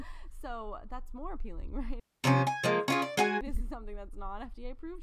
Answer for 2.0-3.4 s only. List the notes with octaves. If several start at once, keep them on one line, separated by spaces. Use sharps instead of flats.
C3 F3 C4 C#4
G#5
F3 G#3 A#3
C#4 F4 G#4
D5
G#3 F#4 G#5